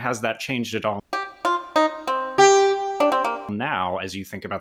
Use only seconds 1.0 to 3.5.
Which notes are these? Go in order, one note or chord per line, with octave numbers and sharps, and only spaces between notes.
G4
F4
D#4
C4
G4
D4
C4
A#3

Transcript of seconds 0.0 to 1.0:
has that changed at all